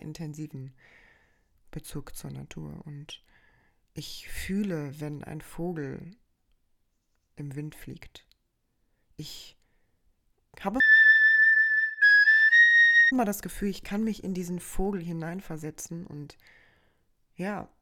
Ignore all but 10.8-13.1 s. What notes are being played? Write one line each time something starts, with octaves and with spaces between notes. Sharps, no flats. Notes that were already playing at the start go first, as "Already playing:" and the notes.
Already playing: A6
G#6
A6
A#6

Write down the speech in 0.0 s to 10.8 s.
intensiven Bezug zur Natur und ich fühle, wenn ein Vogel im Wind fliegt. Ich habe